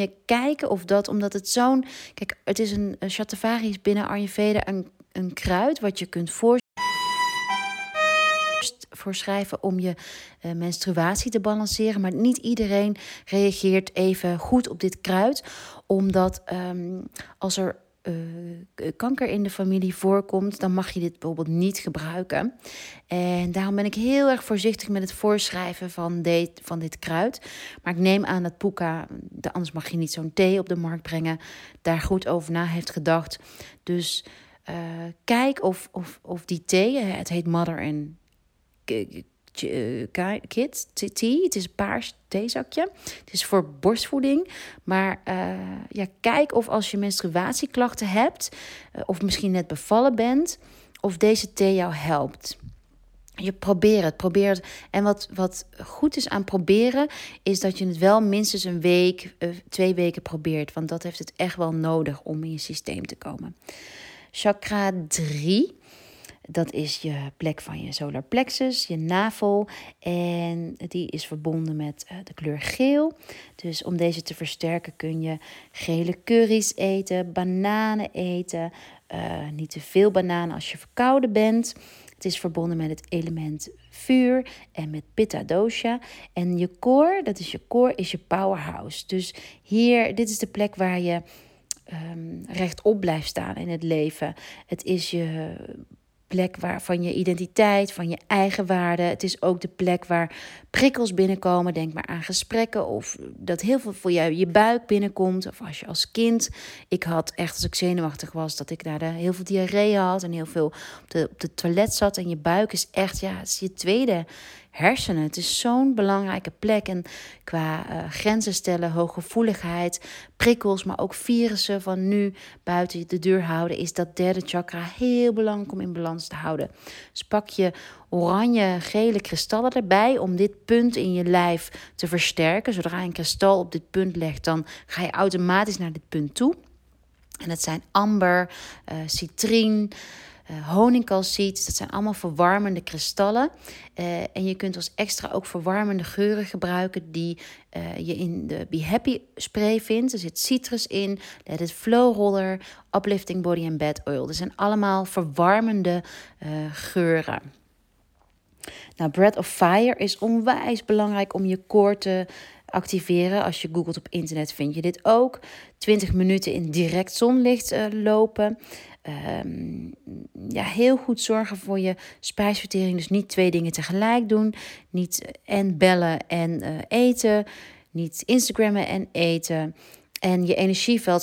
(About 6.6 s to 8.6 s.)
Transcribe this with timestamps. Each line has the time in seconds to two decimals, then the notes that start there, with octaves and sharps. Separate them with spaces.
6.78 B5
7.50 G5
7.96 D#5